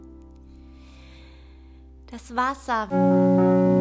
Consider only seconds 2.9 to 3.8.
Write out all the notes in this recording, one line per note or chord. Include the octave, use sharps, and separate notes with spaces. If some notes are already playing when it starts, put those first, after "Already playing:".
Already playing: B2 F#3 C#4
F#3
F#3
B2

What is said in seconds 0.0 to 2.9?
Das Wasser